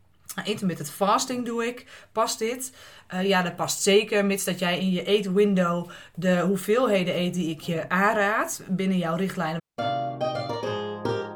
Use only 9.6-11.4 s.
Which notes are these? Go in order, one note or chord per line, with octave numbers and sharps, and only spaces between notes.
D2 C3 D#3 D5 F5
D#5 G5
D5 F5
A#4 D5
G#2 F3 G#3 G#4 C5
G4 A#4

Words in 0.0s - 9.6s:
Intermittent fasting doe ik. Past dit? Uh, ja, dat past zeker, mits dat jij in je eetwindow de hoeveelheden eet die ik je aanraad. Binnen jouw richtlijnen,